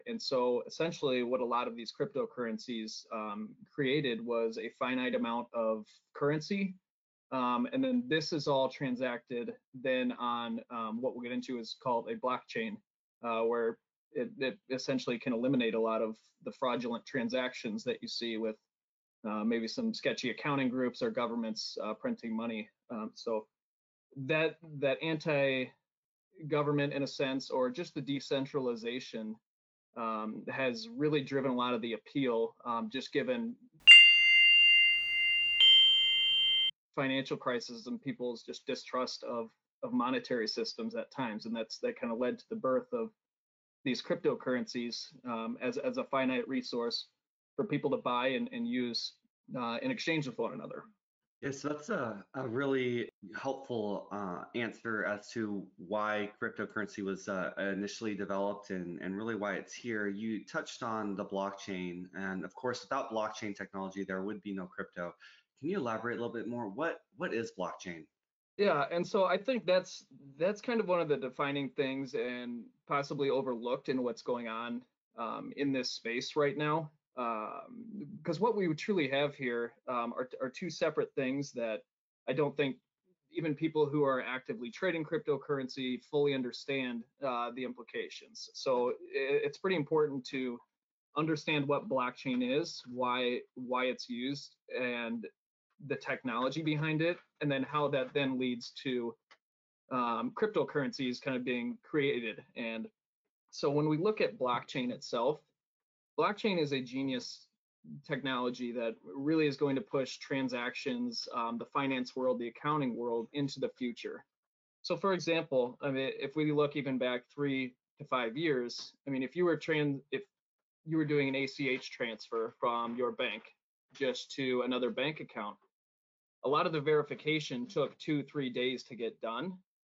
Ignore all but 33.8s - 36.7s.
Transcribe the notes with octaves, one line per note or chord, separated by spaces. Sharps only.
C7 F7
G7